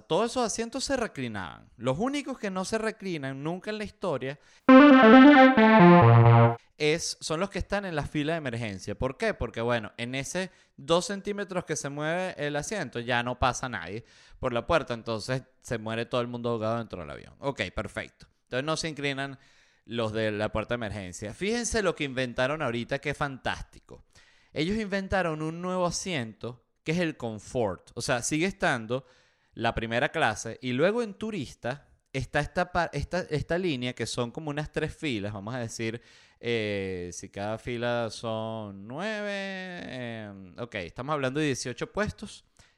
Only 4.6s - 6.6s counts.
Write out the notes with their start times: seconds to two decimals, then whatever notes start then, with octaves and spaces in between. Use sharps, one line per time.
4.69 C4
4.80 D4
4.91 C4
5.03 A3
5.13 C4
5.25 D4
5.35 C4
5.57 A3
5.79 F3
6.02 A#2
6.25 A#2